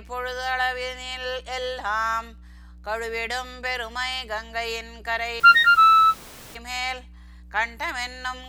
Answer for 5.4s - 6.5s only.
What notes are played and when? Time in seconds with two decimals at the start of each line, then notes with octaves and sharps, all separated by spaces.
5.43 F6
5.54 A#6
5.65 F6
5.76 E6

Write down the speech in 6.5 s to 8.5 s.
மேல் கண்டமென்னும்